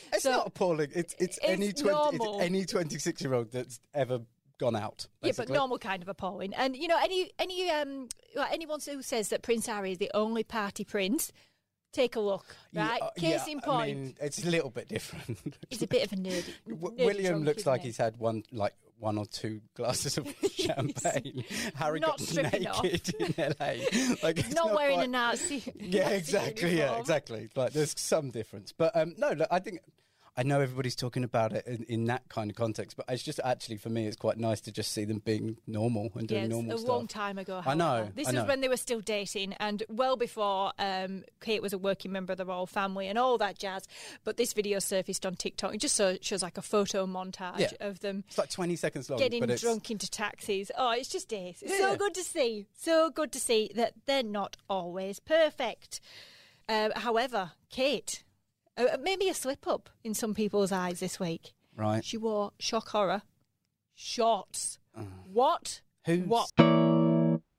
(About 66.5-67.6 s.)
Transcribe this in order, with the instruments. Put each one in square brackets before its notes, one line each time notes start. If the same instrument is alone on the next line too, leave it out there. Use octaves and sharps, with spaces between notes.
[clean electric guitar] E3 A#3 E4 C#5 D5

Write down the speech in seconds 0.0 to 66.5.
It's so, not appalling. It's it's, It's any twenty it's any twenty six year old that's ever gone out. Yeah, but normal kind of appalling. And you know, any any um like anyone who says that Prince Harry is the only party prince, take a look. Yeah, Right? uh, Case yeah, in I point. mean, it's a little bit different. He's a bit of a nerdy William looks like he? he's had one like one or two glasses of champagne. Harry Not got stripping off. naked in LA. Like it's not, wearing quite- a Nazi. Yeah, Nazi exactly. Yeah, exactly. Like there's some difference, but um, no, look, I think I know everybody's talking about it in, in that kind of context, but it's just actually for me, it's quite nice to just see them being normal and doing Yes, normal a stuff. long time ago. I know. This I is know. when they were still dating, and well before um, Kate was a working member of the royal family and all that jazz. But this video surfaced on TikTok. It just so, shows like a photo montage Yeah. of them It's like 20 seconds long, getting drunk into taxis. Oh, it's just ace. It's Yeah. so good to see. So good to see that they're not always perfect. Uh, however, Kate, uh, maybe a slip up in some people's eyes this week. right. She wore shock horror shorts. What? Who What?